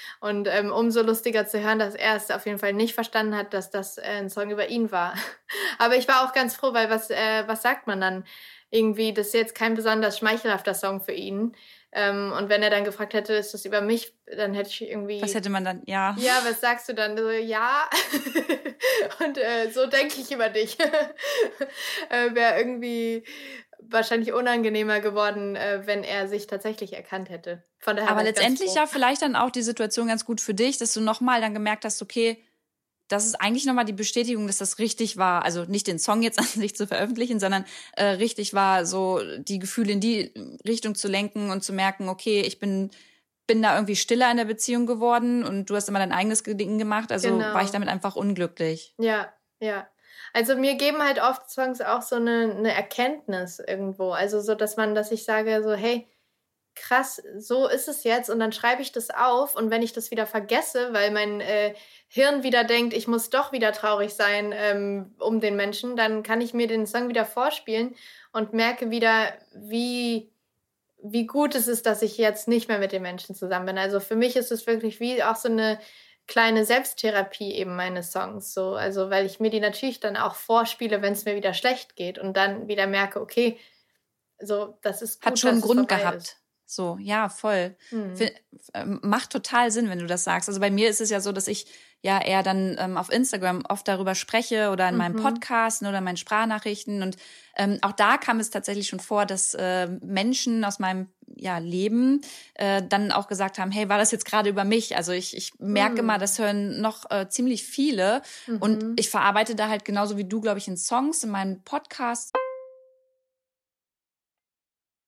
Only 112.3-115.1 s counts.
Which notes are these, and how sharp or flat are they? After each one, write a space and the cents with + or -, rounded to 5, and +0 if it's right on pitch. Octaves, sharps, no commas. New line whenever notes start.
C5 -10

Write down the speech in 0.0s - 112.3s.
Und ähm, umso lustiger zu hören, dass er es auf jeden Fall nicht verstanden hat, dass das äh, ein Song über ihn war. Aber ich war auch ganz froh, weil was, äh, was sagt man dann? Irgendwie, das ist jetzt kein besonders schmeichelhafter Song für ihn. Ähm, und wenn er dann gefragt hätte, ist das über mich, dann hätte ich irgendwie. Was hätte man dann, ja. Ja, was sagst du dann? So, ja. und äh, so denke ich über dich. äh, Wäre irgendwie wahrscheinlich unangenehmer geworden, äh, wenn er sich tatsächlich erkannt hätte. Von daher Aber letztendlich ja vielleicht dann auch die Situation ganz gut für dich, dass du nochmal dann gemerkt hast, okay, das ist eigentlich nochmal die Bestätigung, dass das richtig war. Also nicht den Song jetzt an sich zu veröffentlichen, sondern äh, richtig war, so die Gefühle in die Richtung zu lenken und zu merken, okay, ich bin bin da irgendwie stiller in der Beziehung geworden und du hast immer dein eigenes Ding gemacht. Also Genau. war ich damit einfach unglücklich. Ja, ja. Also mir geben halt oft Songs auch so eine, eine Erkenntnis irgendwo. Also so, dass man, dass ich sage so, hey, krass, so ist es jetzt und dann schreibe ich das auf und wenn ich das wieder vergesse, weil mein äh, Hirn wieder denkt, ich muss doch wieder traurig sein ähm, um den Menschen, dann kann ich mir den Song wieder vorspielen und merke wieder, wie wie gut es ist, dass ich jetzt nicht mehr mit den Menschen zusammen bin. Also für mich ist es wirklich wie auch so eine kleine Selbsttherapie eben meine Songs so also weil ich mir die natürlich dann auch vorspiele wenn es mir wieder schlecht geht und dann wieder merke okay so das ist gut, Hat schon einen Grund gehabt. ist. So, ja, voll. Hm. Ähm, Macht total Sinn, wenn du das sagst. Also bei mir ist es ja so, dass ich ja eher dann ähm, auf Instagram oft darüber spreche oder in meinem Mhm. Podcast oder in meinen Sprachnachrichten. Und ähm, auch da kam es tatsächlich schon vor, dass äh, Menschen aus meinem ja, Leben äh, dann auch gesagt haben, hey, war das jetzt gerade über mich? Also ich, ich merke Mhm. immer, das hören noch äh, ziemlich viele. Und ich verarbeite da halt genauso wie du, glaube ich, in Songs, in meinem Podcast